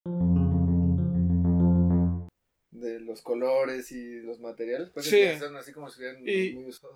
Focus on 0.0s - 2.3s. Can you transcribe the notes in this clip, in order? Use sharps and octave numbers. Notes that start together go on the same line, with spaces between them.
F3
F2
C#3
F2
F2
C#3
F3
F2
F2
F2
F3
F2
F2